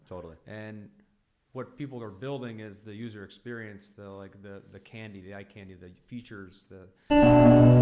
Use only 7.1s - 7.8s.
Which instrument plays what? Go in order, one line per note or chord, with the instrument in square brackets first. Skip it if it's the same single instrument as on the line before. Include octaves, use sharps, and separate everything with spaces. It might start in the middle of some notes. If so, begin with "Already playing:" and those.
Already playing: [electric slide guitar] D4
B2
B2